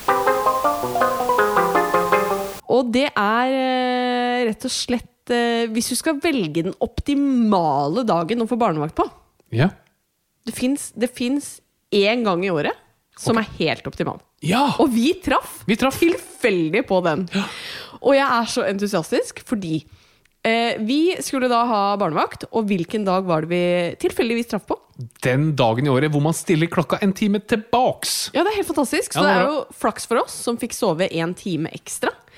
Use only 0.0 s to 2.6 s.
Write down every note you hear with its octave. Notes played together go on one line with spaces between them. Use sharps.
C4 G4 B4
C4 G#4 C5
C4 C5 D#5
D4 D5 F5
B2
F5
B3 C5 D#5
B3
B4
G#3 G#4 C5
F3 G4 B4
D4 F4 G#4
F3 G#4 C5
G3 G#4 C5
G3